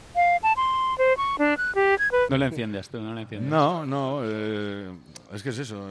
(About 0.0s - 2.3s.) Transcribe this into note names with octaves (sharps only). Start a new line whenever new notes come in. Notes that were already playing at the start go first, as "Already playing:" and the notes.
F5
A5
C6
C5
C#6
D4
F#6
G4
G#6
B4